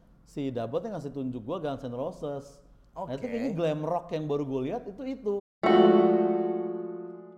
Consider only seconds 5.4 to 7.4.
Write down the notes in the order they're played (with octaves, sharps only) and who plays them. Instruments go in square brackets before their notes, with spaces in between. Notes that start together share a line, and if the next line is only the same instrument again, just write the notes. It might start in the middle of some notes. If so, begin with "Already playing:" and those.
[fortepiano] F3 G#3 D4 [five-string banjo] A3 F#4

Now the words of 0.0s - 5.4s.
si Dabot yang ngasih tunjuk gue Guns N' Roses. Nah itu kayaknya glam rock yang baru gue lihat itu itu.